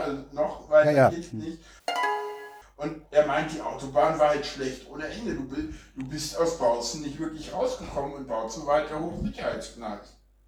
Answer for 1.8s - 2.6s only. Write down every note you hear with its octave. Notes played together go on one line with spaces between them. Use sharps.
F5
B5
G#4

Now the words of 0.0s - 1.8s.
Also noch, weil Ja, ja. das geht nicht.